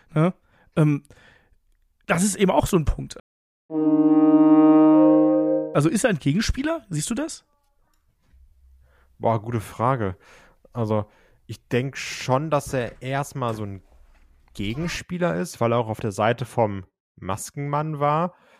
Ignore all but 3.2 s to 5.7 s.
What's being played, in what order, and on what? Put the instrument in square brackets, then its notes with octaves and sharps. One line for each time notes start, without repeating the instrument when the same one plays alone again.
[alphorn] D#3 [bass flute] D4
[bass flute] C5